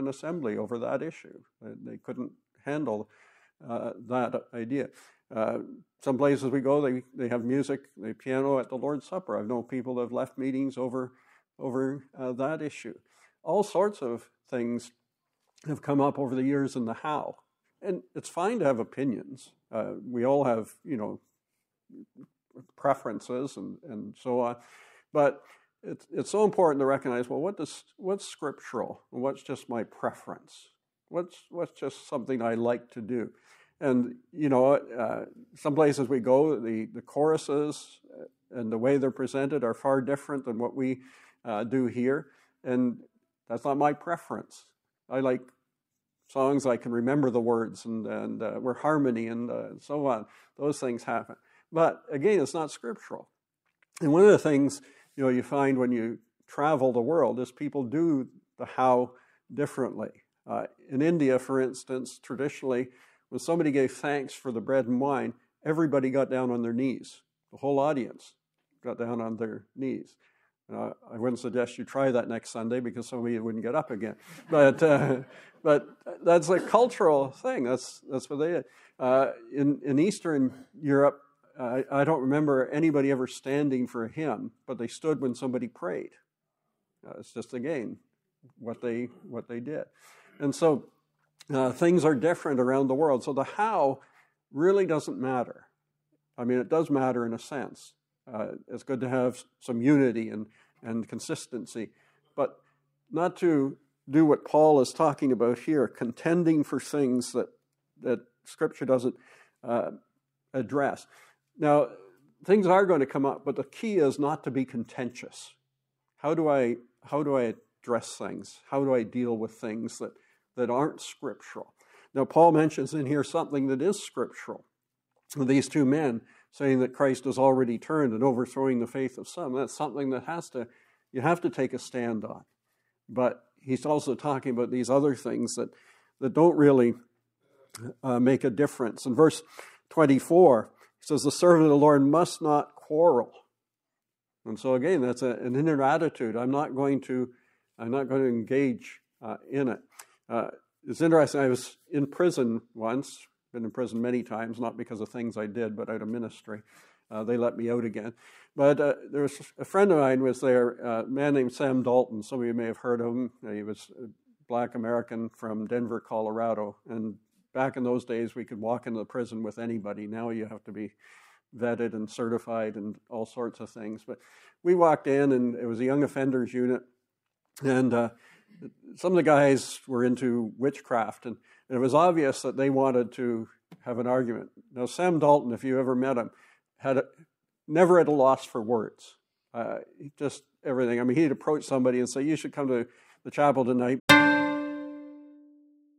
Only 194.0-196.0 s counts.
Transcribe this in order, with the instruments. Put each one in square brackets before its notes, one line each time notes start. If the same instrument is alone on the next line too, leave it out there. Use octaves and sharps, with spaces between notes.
[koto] D4 C5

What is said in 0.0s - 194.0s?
an assembly over that issue. They, couldn't handle uh, that idea. Uh, some places we go, they, they have music, they piano at the Lord's Supper. I've known people that have left meetings over, over uh, that issue. All sorts of things have come up over the years in the how. And it's fine to have opinions. Uh, we all have, you know, preferences and, and so on. But it's, it's so important to recognize well, what does, what's scriptural and what's just my preference? What's, what's just something I like to do? And, you know, uh, some places we go, the, the choruses and the way they're presented are far different than what we uh, do here. And that's not my preference. I like songs I can remember the words and, and uh, where harmony and uh, so on. Those things happen. But again, it's not scriptural. And one of the things you know you find when you travel the world is people do the how differently. Uh, in India, for instance, traditionally when somebody gave thanks for the bread and wine, everybody got down on their knees. The whole audience got down on their knees. Uh, I wouldn't suggest you try that next Sunday because some of you wouldn't get up again. But, uh, but that's a cultural thing. That's, that's what they did. Uh, in, in Eastern Europe, I, I, don't remember anybody ever standing for a hymn, but they stood when somebody prayed. Uh, it's just, again, what they, what they did. And so uh, things are different around the world. So the how really doesn't matter. I mean, it does matter in a sense. Uh, it's good to have some unity and, and consistency, but not to do what Paul is talking about here, contending for things that, that Scripture doesn't uh, address. Now, things are going to come up, but the key is not to be contentious. How do I, how do I address things? How do I deal with things that that aren't scriptural. Now, Paul mentions in here something that is scriptural. These two men saying that Christ has already turned and overthrowing the faith of some. That's something that has to, you have to take a stand on. But he's also talking about these other things that, that don't really uh, make a difference. In verse 24, he says, The servant of the Lord must not quarrel. And so again, that's a, an inner attitude. I'm not going to, I'm not going to engage uh, in it. Uh, it's interesting. I was in prison once. Been in prison many times, not because of things I did, but out of ministry. Uh, they let me out again. But uh, there was a friend of mine was there, a man named Sam Dalton. Some of you may have heard of him. He was a black American from Denver, Colorado. And back in those days, we could walk into the prison with anybody. Now you have to be vetted and certified and all sorts of things. But we walked in, and it was a young offenders unit. And uh, some of the guys were into witchcraft, and, it was obvious that they wanted to have an argument. Now, Sam Dalton, if you ever met him, had a, never at a loss for words. Uh, just everything. I mean, he'd approach somebody and say, "You should come to the chapel tonight.